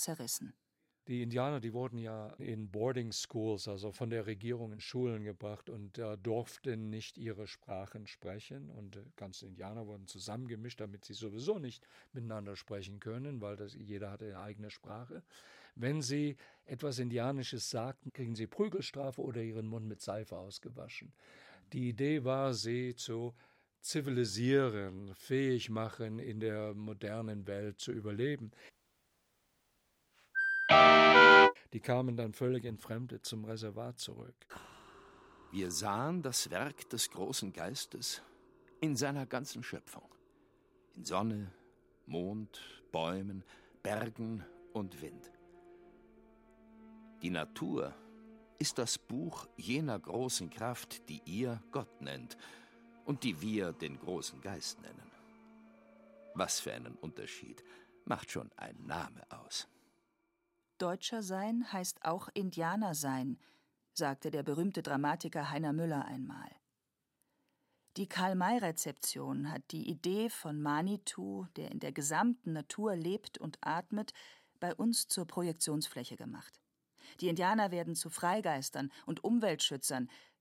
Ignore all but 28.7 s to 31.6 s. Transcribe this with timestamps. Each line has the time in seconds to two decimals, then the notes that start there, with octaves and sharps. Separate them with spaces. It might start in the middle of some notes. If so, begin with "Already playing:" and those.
30.35 G6
30.71 D#4 G4 E5 D6
31.14 B4 F6